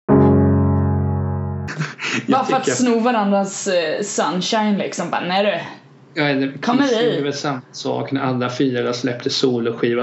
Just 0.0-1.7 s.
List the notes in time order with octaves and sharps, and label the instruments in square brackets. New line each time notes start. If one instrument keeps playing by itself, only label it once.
[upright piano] F#2 C#3 G#3 C#4